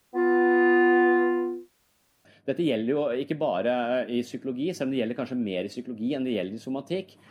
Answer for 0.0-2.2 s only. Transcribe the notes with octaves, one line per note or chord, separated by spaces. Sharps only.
B3 F4